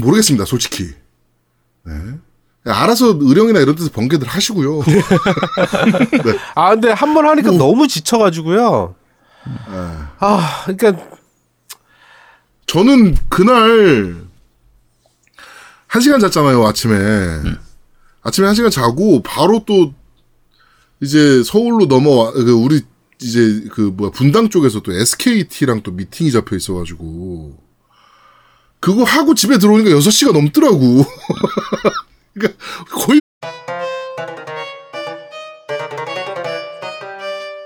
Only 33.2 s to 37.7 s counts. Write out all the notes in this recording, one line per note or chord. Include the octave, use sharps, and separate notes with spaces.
E3 B4
F3
C5
E3
E3
D#3
D#3
C#5
E3 D5
E3
D#5
D3 D5
D#3
D3
D#3
E3 C#5
F#3
G3
F3
E3 D5
F#3 D#5
G3
D5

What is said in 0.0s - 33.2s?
모르겠습니다, 솔직히. 네. 알아서 의령이나 이런 데서 번개들 하시고요. 아 근데 한번 하니까 뭐. 너무 지쳐가지고요. 아 그러니까 저는 그날 한 시간 잤잖아요 아침에. 아침에 한 시간 자고 바로 또 이제 서울로 넘어와 그 우리 이제 그 뭐야 분당 쪽에서 또 SKT랑 또 미팅이 잡혀 있어 가지고. 그거 하고 집에 들어오니까 6시가 넘더라고. 그러니까 거의